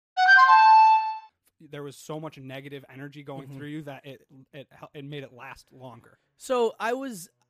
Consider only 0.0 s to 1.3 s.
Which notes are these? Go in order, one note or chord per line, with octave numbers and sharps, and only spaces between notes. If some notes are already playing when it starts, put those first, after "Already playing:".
F#5
G6
C6
A5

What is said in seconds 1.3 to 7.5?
there was so much negative energy going Mm-hmm. through you that it it it made it last longer. So I was